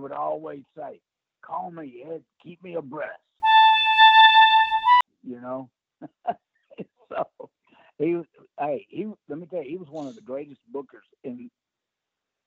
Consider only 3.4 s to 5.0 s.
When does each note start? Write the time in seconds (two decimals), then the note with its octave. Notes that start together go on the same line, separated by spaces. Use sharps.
3.43 A5
4.86 B5